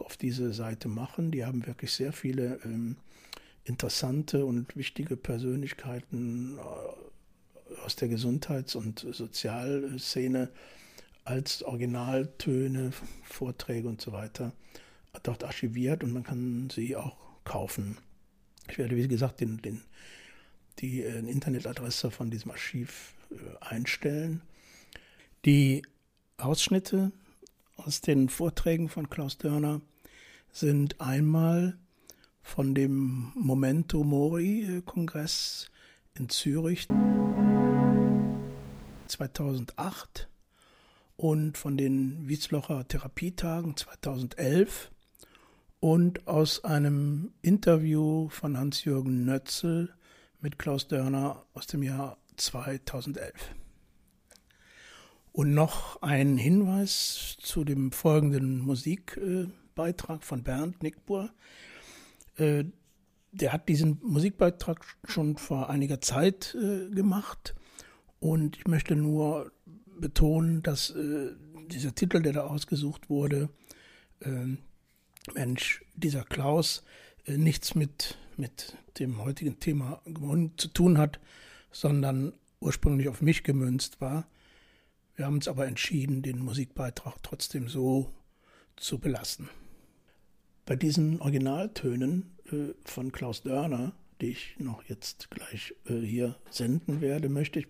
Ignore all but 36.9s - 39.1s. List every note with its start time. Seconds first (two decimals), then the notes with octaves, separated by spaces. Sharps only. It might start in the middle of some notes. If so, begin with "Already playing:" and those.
Already playing: C#3 G#3 B3
37.34 C#3 G#3 B3